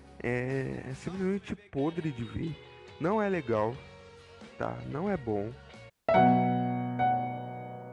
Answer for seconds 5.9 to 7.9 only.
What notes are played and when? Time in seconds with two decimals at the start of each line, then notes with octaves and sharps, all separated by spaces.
6.09 E5
6.14 B2 F#3 F#5
6.99 F#5